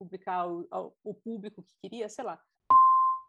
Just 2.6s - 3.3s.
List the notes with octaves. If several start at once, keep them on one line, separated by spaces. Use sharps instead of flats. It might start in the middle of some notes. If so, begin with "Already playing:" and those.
C6